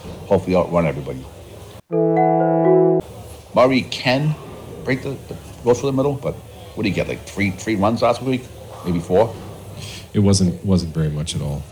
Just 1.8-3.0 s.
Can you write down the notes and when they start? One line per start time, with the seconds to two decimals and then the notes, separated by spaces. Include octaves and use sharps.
1.93 E3 A4
2.17 F#5
2.40 C5
2.65 F#4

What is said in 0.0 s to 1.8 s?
hopefully outrun everybody.